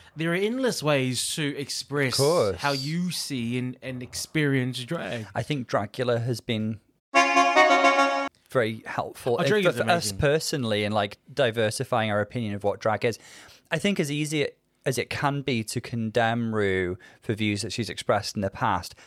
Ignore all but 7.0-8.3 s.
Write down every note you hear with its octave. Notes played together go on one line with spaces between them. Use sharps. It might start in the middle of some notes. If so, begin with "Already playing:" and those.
C#4 F4
C#4 F4
D#4 F#4
C#4 F4
C#4 F4
C#4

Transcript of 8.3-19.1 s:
very helpful Oh, Dragula's for, for us personally in like diversifying our opinion of what drag is. I think as easy as it can be to condemn Rue for views that she's expressed in the past,